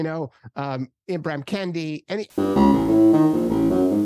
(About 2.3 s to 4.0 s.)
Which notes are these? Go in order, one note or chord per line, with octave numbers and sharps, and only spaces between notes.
G2
C#2
A1
A2
D#3
A#1
A1
F#2
G#2